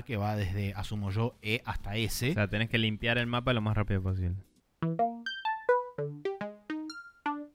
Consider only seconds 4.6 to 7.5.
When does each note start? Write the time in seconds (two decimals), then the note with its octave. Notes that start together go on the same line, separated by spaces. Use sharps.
4.82 E3
4.99 A#3
5.26 G6
5.45 A5
5.69 B4
5.98 D3
6.25 G4
6.41 G#3
6.70 D#4
6.90 F6
7.26 D4